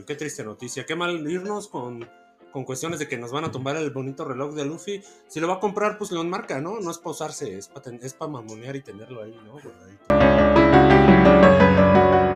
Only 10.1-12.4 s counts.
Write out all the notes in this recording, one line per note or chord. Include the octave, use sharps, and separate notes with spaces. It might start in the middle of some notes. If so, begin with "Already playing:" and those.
Already playing: C#2 D4
C#2 C#4
C#2 D4
C#3 E4
C#2 F#4
C#2 G4
F#3 E4
C#3 D4
F#2 C#5
F#2 B4
F#2 D4
F#2 F#4
F#4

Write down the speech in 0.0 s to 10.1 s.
Qué triste noticia. Qué mal irnos con, con cuestiones de que nos van a tumbar el bonito reloj de Luffy. Si lo va a comprar, pues lo enmarca, ¿no? No es para usarse, es para es pa mamonear y tenerlo ahí, ¿no?